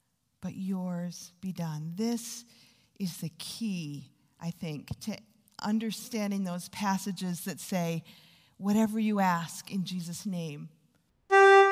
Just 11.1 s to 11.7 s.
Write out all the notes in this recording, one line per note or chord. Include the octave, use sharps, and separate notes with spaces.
G4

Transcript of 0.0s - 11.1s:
but yours be done. This is the key, I think, to understanding those passages that say, whatever you ask in Jesus' name,